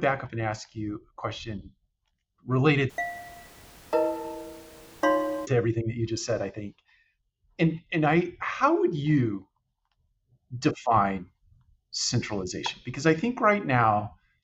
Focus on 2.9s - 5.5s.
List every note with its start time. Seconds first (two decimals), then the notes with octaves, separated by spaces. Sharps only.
2.98 F5
3.93 E4 A#4 B4 D#5 A5
5.03 D#4 F4 C#5 F5 B5 C6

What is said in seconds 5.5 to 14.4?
to everything that you just said, I think. And, and I, how would you define centralization? Because I think right now